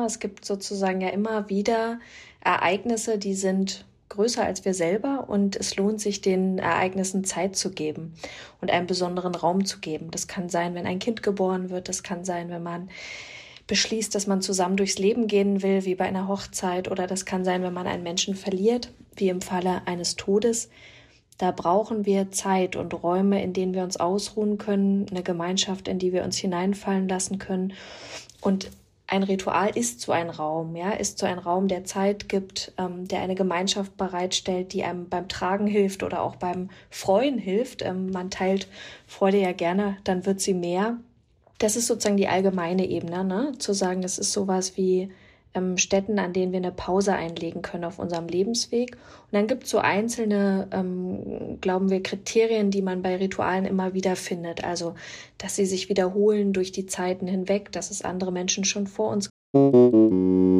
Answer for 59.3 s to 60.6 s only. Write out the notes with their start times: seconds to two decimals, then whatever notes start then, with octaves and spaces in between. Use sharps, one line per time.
59.55 C#3
59.73 B2
59.93 A2
60.11 F#2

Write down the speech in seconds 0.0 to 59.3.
Es gibt sozusagen ja immer wieder Ereignisse, die sind größer als wir selber und es lohnt sich, den Ereignissen Zeit zu geben und einen besonderen Raum zu geben. Das kann sein, wenn ein Kind geboren wird, das kann sein, wenn man beschließt, dass man zusammen durchs Leben gehen will, wie bei einer Hochzeit, oder das kann sein, wenn man einen Menschen verliert, wie im Falle eines Todes. Da brauchen wir Zeit und Räume, in denen wir uns ausruhen können, eine Gemeinschaft, in die wir uns hineinfallen lassen können. Und ein Ritual ist so ein Raum, ja, ist so ein Raum, der Zeit gibt, ähm, der eine Gemeinschaft bereitstellt, die einem beim Tragen hilft oder auch beim Freuen hilft. Ähm, man teilt Freude ja gerne, dann wird sie mehr. Das ist sozusagen die allgemeine Ebene, ne? zu sagen, das ist sowas wie ähm, Städten, an denen wir eine Pause einlegen können auf unserem Lebensweg. Und dann gibt es so einzelne, ähm, glauben wir, Kriterien, die man bei Ritualen immer wieder findet. Also, dass sie sich wiederholen durch die Zeiten hinweg, dass es andere Menschen schon vor uns